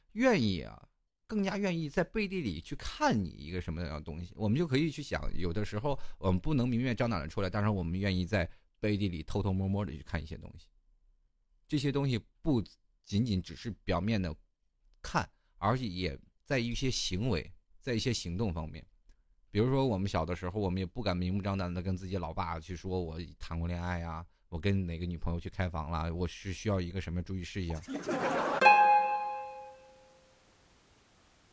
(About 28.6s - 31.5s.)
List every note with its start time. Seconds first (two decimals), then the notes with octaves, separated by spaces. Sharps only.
28.61 C5 G#5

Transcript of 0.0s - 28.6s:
愿意啊，更加愿意在背地里去看你一个什么样的东西。我们就可以去想，有的时候我们不能明面张胆的出来，但是我们愿意在背地里偷偷摸摸的去看一些东西。这些东西不。仅仅只是表面的看，而且也在一些行为，在一些行动方面，比如说我们小的时候，我们也不敢明目张胆的跟自己老爸去说，我谈过恋爱呀，我跟哪个女朋友去开房了，我是需要一个什么注意事项？